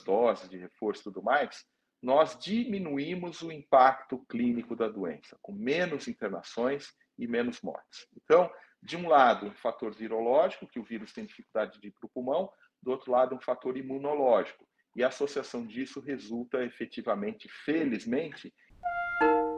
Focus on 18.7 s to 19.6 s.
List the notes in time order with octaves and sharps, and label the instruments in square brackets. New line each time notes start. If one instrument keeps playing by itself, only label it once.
[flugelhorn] F5
[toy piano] D#4 A#4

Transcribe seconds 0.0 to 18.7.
doses de reforço e tudo mais, nós diminuímos o impacto clínico da doença, com menos internações e menos mortes. Então, de um lado, um fator virológico, que o vírus tem dificuldade de ir para o pulmão, do outro lado, um fator imunológico. E a associação disso resulta efetivamente, felizmente,